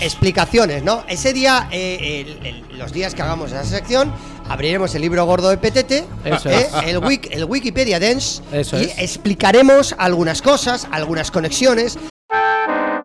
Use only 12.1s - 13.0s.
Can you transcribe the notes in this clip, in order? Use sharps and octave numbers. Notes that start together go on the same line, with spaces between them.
A4 G5
G#3 B3 C4 D4 D#4